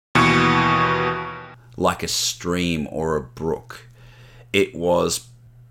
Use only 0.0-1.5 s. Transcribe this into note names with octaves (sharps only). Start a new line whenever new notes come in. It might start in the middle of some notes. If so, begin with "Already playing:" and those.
D#2 B2 E3 C#6 C#7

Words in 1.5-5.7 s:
like a stream or a brook. It was